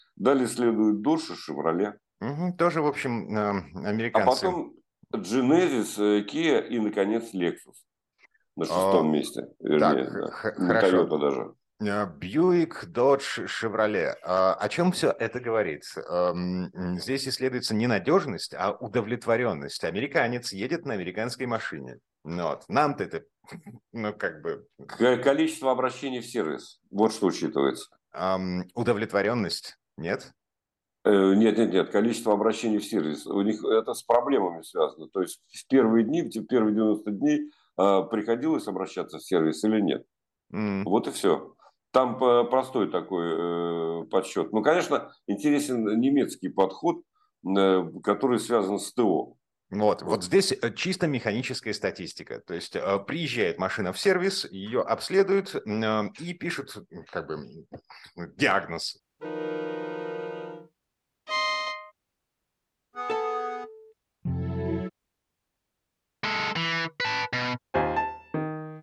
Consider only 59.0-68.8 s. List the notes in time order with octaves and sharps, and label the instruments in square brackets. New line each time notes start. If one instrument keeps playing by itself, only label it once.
[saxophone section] D#3 F3 F#3 D#4 A#4 B4
[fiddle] D#5 C6
[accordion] B3 G#4 F#5
[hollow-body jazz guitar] A4 A5
[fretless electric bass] F2 C3 F3 [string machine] F#3 E4 A4
[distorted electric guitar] G#3 A4
E3
B4 A5
B2
[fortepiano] D#2 F4 C5 G#5
A5
D#3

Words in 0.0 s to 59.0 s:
Далее следует Dodge и Chevrolet. Угу, тоже, в общем, американцы. А потом Genesis, э, Kia и, наконец, Lexus на шестом О, месте. Вернее, так, да. хорошо. Toyota даже. Бьюик, Додж, Шевроле. О чем все это говорит? Эм, здесь исследуется не надежность, а удовлетворенность. Американец едет на американской машине. Ну вот. Нам-то это, ну, как бы... Количество обращений в сервис. Вот что учитывается. Удовлетворенность? Нет? Э, нет, нет, нет, количество обращений в сервис. У них это с проблемами связано. То есть в первые дни, в первые 90 дней а, приходилось обращаться в сервис или нет. Mm. Вот и все. Там простой такой э, подсчет. Ну, конечно, интересен немецкий подход, э, который связан с ТО. Вот, вот здесь э, чисто механическая статистика. То есть э, приезжает машина в сервис, ее обследуют и пишут как бы диагноз.